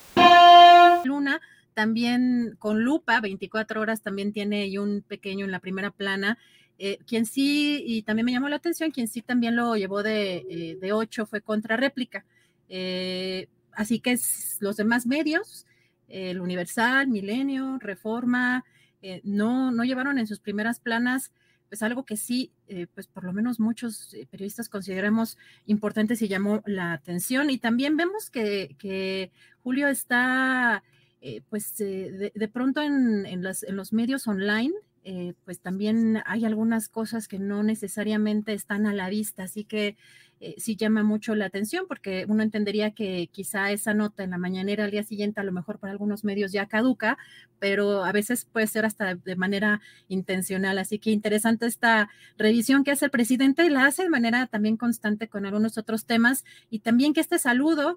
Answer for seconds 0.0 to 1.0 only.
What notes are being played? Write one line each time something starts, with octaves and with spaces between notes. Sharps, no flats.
F4 F5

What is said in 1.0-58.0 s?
Luna, también con lupa, 24 horas también tiene y un pequeño en la primera plana, quien sí, y también me llamó la atención, quien sí también lo llevó de, de 8 fue contra réplica. Así que los demás medios, el Universal, Milenio, Reforma, eh, no, no llevaron en sus primeras planas pues algo que sí, eh, pues por lo menos muchos eh, periodistas consideramos importante y llamó la atención. Y también vemos que, Julio está, pues de, pronto en, en, en, los medios online, pues también hay algunas cosas que no necesariamente están a la vista. Así que eh, sí llama mucho la atención porque uno entendería que quizá esa nota en la mañanera al día siguiente a lo mejor para algunos medios ya caduca, pero a veces puede ser hasta de manera intencional. Así que interesante esta revisión que hace el presidente y la hace de manera también constante con algunos otros temas y también que este saludo